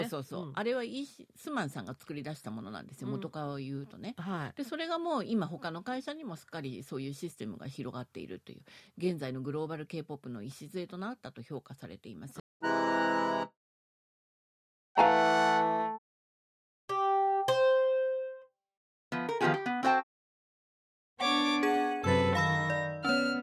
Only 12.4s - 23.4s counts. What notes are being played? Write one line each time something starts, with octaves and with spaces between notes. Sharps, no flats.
C3 E3 G#3 E4 A#5 F#6
E3 A3 F5 F#5 G#5 A#5
G4
C5
F3 B3
A#4
D#3 F3 B3 F4 G4 G#4
G4
B3
C4 F#4 C5 D5 G5 A5
B3 D4 C#5 F#5 D6
G#4 F#5 G#6 D#7
F#2 C3 A4 B4 E6 A6
D#3 F5 B5 E6 A#6
D5
B3 C#4 C#5 F6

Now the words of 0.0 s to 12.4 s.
そうそうそう。うん、あれはイースマンさんが作り出したものなんですよ。元顔を言うとね。はい。で、それがもう今他の会社にもすっかりそういうシステムが広がっているという、現在のグローバル K-POP の礎となったと評価されています。